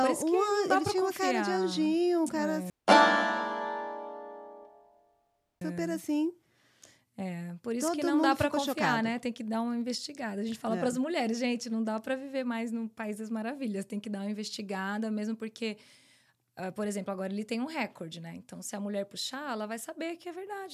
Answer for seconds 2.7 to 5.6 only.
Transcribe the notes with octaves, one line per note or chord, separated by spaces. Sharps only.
G#3 A#3 C#4 D4 E4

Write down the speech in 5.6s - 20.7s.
super assim. É, por isso Todo que não dá para confiar, chocado. né? Tem que dar uma investigada. A gente fala é. para as mulheres, gente, não dá para viver mais no País das Maravilhas. Tem que dar uma investigada, mesmo porque Uh, por exemplo, agora ele tem um recorde, né? Então, se a mulher puxar, ela vai saber que é verdade.